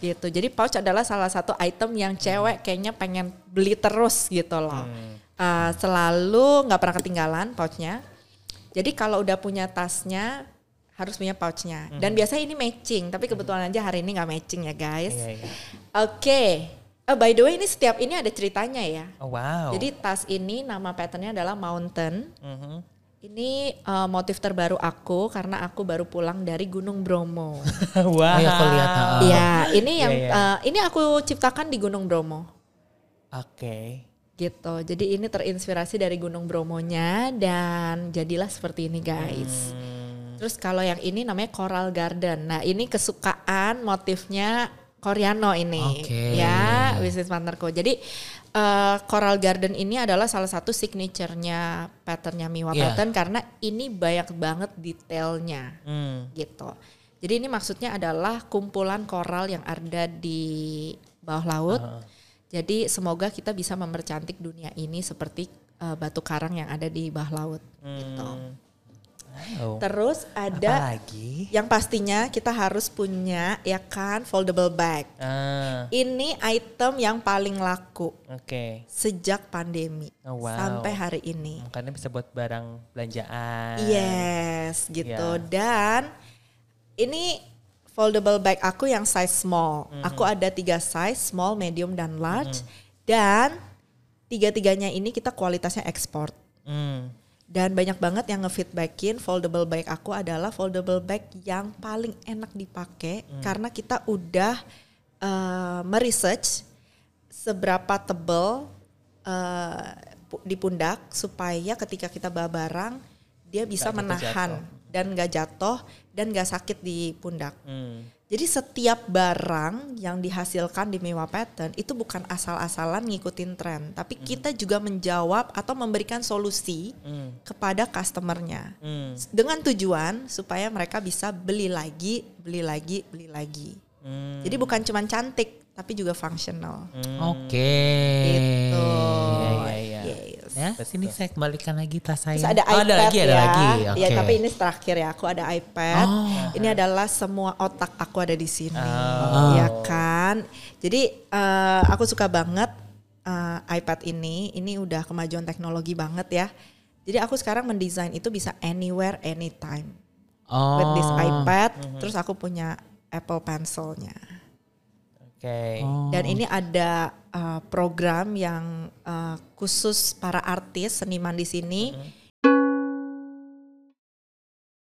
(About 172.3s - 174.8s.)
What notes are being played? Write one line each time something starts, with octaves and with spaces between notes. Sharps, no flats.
C#4 B4